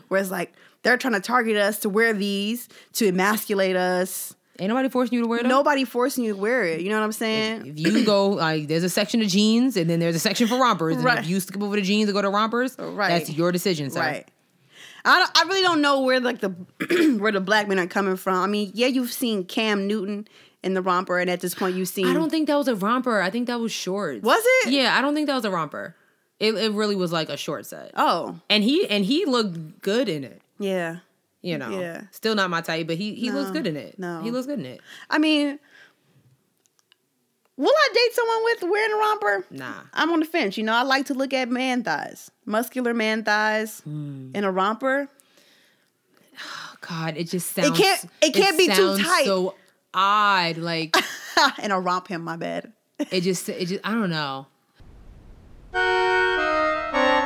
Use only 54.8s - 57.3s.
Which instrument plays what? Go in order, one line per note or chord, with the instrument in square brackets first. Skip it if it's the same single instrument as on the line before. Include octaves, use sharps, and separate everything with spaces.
[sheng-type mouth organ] F#4 A#4 F#5 G6
D#4 D#5 F5 E6
E5
C4 D4 C#5 D5 A#5 C#6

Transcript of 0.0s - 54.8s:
where it's like they're trying to target us to wear these to emasculate us. Ain't nobody forcing you to wear them. Nobody forcing you to wear it. You know what I'm saying? If you go like there's a section of jeans and then there's a section for rompers. And Right. if you skip over the jeans and go to rompers, Right. that's your decision, sir. Right. I, don't, I really don't know where like the where the black men are coming from. I mean, yeah, you've seen Cam Newton in the romper, and at this point, you've seen. I don't think that was a romper. I think that was shorts. Was it? Yeah, I don't think that was a romper. It, it really was like a short set. Oh, And he and he looked good in it. yeah. You know, Yeah. still not my type, but he he looks good in it. no. he looks good in it. I mean, will I date someone with wearing a romper? Nah, I'm on the fence. You know, I like to look at man thighs, muscular man thighs Hmm. in a romper. God, it just sounds. It can't- it can't be too tight. So odd, like and a romp him, my bad. it just it just I don't know.